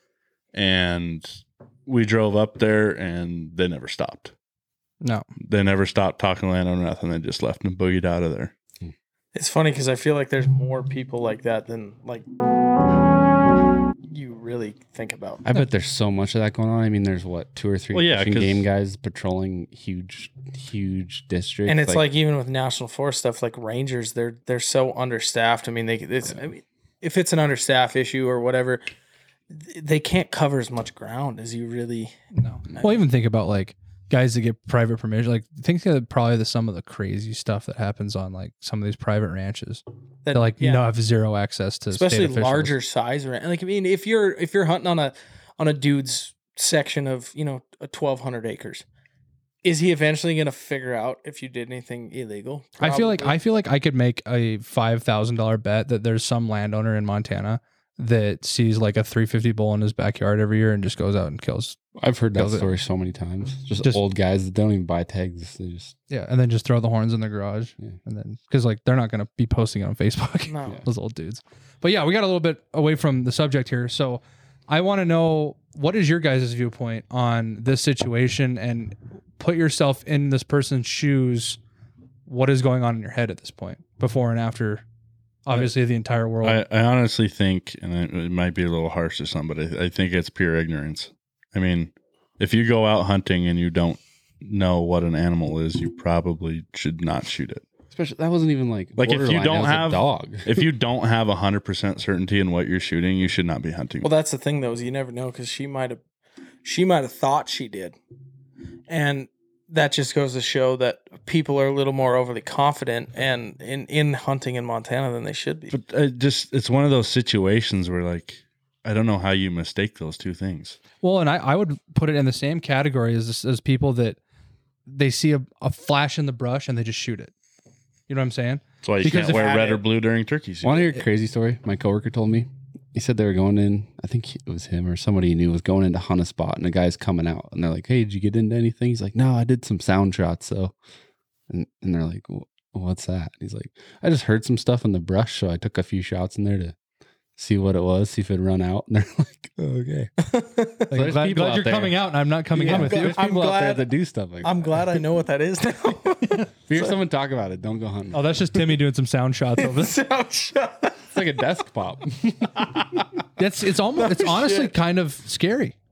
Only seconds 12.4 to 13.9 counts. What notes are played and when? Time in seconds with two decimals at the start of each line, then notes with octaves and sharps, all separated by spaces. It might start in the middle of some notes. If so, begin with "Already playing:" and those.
Already playing: B2 F#3 A3 B3
12.76 E2 B2 G3 C#4 D4 F#4
13.44 B1 B2 A3 D4 F#4